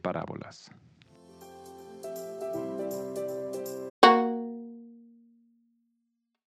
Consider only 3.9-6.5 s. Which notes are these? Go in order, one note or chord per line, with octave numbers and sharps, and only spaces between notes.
A#3 F#4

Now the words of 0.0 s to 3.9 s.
parábolas.